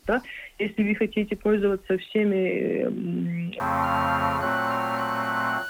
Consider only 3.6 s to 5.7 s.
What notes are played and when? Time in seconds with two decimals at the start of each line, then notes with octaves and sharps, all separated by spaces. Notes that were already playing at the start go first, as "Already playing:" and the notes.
Already playing: F2 C#3 F3 A3 C4
3.83 F6
4.41 A#2 F#3 A3 C4 F#6
4.70 F6
4.98 F#6